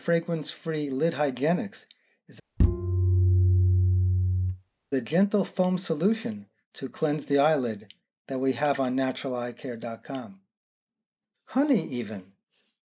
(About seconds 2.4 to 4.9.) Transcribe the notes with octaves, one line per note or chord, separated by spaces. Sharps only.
F#2 F4